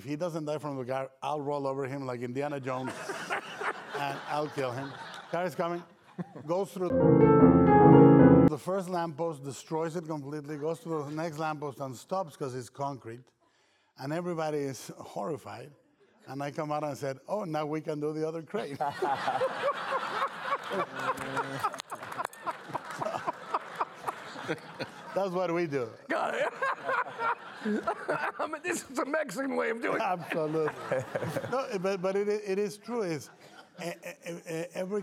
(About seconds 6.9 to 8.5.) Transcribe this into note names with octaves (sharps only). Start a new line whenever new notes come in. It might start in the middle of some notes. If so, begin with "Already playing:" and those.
Already playing: F2 C5
C#3 E3 A3 A#4
A4
F2 A4
G#4
C#3 E3 A3
A#4
F2 B4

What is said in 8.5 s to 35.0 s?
the first lamppost, destroys it completely, goes through the next lamppost and stops because it's concrete. And everybody is horrified. And I come out and said, Oh, now we can do the other crane. That's what we do. Got it. I mean, this is a Mexican way of doing it. Absolutely. no, but, but it, it is true. It's, every